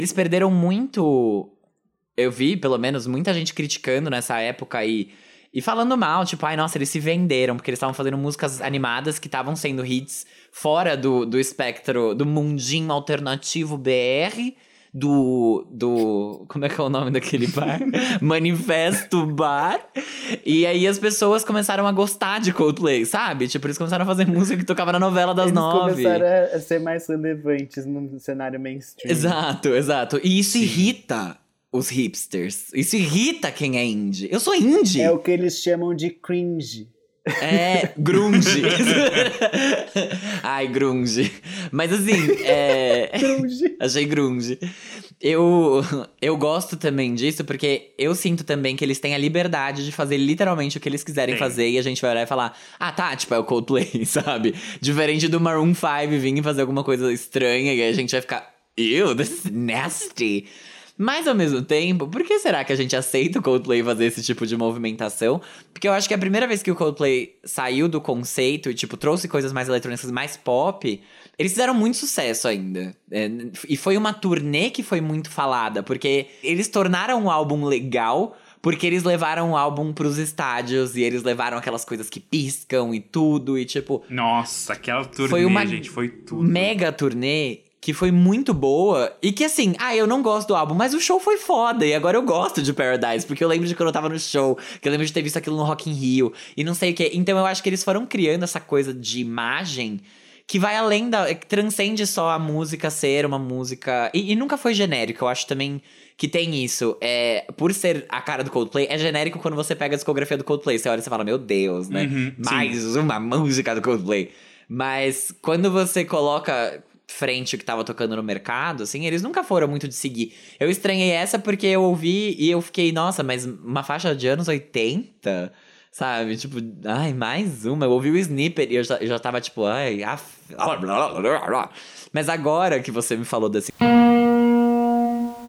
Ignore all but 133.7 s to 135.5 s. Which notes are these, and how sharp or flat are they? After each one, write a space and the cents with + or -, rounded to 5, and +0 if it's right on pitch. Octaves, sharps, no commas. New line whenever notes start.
A#3 +35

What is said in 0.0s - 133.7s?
eles perderam muito. Eu vi, pelo menos, muita gente criticando nessa época aí. E falando mal, tipo, ai, nossa, eles se venderam, porque eles estavam fazendo músicas animadas que estavam sendo hits fora do, do espectro do mundinho alternativo BR, do. do. Como é que é o nome daquele bar? Manifesto Bar. E aí as pessoas começaram a gostar de Coldplay, sabe? Tipo, eles começaram a fazer música que tocava na novela das Eles nove. começaram a- ser mais relevantes no cenário mainstream. Exato, exato. E isso irrita os hipsters. Isso irrita quem é indie. Eu sou indie. É o que eles chamam de cringe. É, grunge. Ai, grunge. Mas assim, é... Cringe. Achei grunge. Eu, eu gosto também disso porque eu sinto também que eles têm a liberdade de fazer literalmente o que eles quiserem Tem. fazer e a gente vai olhar e falar: ah, tá, tipo, é o Coldplay, sabe? Diferente do Maroon 5 vir e fazer alguma coisa estranha e aí a gente vai ficar: ew, this is nasty. Mas ao mesmo tempo, por que será que a gente aceita o Coldplay fazer esse tipo de movimentação? Porque eu acho que a primeira vez que o Coldplay saiu do conceito e, tipo, trouxe coisas mais eletrônicas, mais pop, eles fizeram muito sucesso ainda. É, e foi uma turnê que foi muito falada, porque eles tornaram o álbum legal. Porque eles levaram o álbum pros estádios e eles levaram aquelas coisas que piscam e tudo, e tipo, Nossa, aquela turnê, Foi uma gente, foi tudo. mega turnê que foi muito boa e que assim, ah, eu não gosto do álbum, mas o show foi foda e agora eu gosto de Paradise, porque eu lembro de quando eu tava no show, que eu lembro de ter visto aquilo no Rock in Rio e não sei o que. Então eu acho que eles foram criando essa coisa de imagem que vai além da. que transcende só a música ser uma música. E, e nunca foi genérico, eu acho também que tem isso. É, por ser a cara do Coldplay, é genérico quando você pega a discografia do Coldplay. Você olha e você fala, meu Deus, né? Uhum, sim. Mais uma música do Coldplay. Mas quando você coloca frente que tava tocando no mercado, assim, eles nunca foram muito de seguir. Eu estranhei essa porque eu ouvi e eu fiquei, nossa, mas uma faixa de anos 80? Sabe? Tipo, ai, mais uma. Eu ouvi o snippet e eu já, eu já tava tipo, ai, af... Mas agora que você me falou dessa